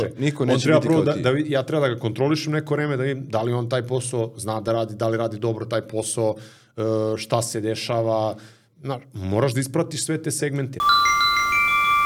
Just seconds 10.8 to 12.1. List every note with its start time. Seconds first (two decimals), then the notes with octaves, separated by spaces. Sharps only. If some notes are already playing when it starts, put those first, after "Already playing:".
Already playing: D6
10.89 F6
11.05 C7
11.21 F6
11.37 C7
11.52 D7
11.68 D6
11.84 D6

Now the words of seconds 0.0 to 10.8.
Niko- niko On neće treba biti prvo da, da, ja treba da ga kontrolišem neko vreme, da vidim da li on taj posao zna da radi, da li radi dobro taj posao, e, šta se dešava, znaš, moraš da ispratiš sve te segmente.